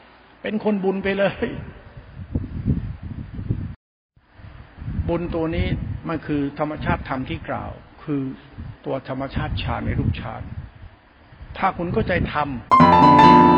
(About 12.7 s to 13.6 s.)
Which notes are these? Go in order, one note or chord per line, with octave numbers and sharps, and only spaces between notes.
C6
F2 B5
A5
D3 B5
A5
F3 B5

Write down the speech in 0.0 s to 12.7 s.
เป็นคนบุญไปเลยบุญตัวนี้มันคือธรรมชาติธรรมที่กล่าวคือตัวธรรมชาติฌานในรูปฌานถ้าคุณเข้าใจธรรม